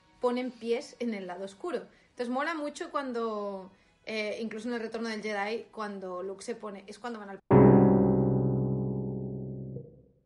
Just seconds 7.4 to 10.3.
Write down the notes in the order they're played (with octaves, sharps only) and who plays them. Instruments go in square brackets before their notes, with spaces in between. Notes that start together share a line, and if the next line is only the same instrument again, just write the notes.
[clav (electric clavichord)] C2 G#2 C#3 F#3 G3